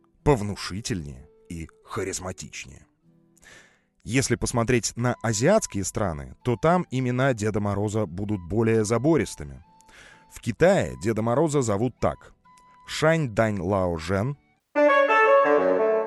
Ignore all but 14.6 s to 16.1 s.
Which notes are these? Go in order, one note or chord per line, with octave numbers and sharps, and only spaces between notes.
D4
C#5
A4
C#5
D3
F#2
A3